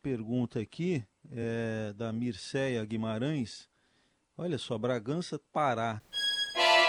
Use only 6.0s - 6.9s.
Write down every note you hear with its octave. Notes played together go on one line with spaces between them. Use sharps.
G#6
F4 B4 D5 E5 A5 B5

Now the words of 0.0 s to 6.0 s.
pergunta aqui é da Mirceia Guimarães. Olha só, Bragança Pará,